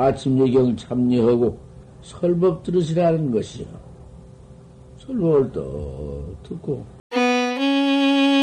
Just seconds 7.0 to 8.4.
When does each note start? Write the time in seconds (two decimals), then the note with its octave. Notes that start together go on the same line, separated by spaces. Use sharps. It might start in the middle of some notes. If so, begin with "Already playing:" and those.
7.12 B3
7.59 C#4